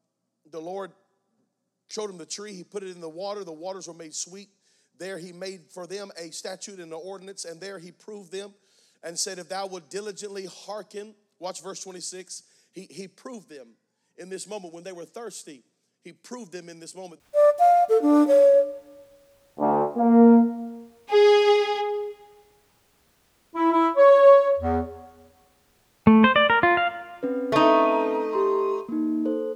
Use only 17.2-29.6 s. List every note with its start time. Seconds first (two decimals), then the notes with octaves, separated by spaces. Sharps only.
17.35 D5
17.59 F5
17.89 A4
18.02 D4
18.28 C#5
19.59 D2
19.97 A#3
21.11 G#4
23.55 E4
23.72 E4
23.96 C#5
24.59 E2
26.07 A3
26.24 C5
26.36 D5
26.50 A#4
26.63 F4
26.77 F5
27.23 C4 C#4 B4
27.52 A3 D#4
28.33 G4 C6
28.89 A#3 D#4
29.25 A4 C5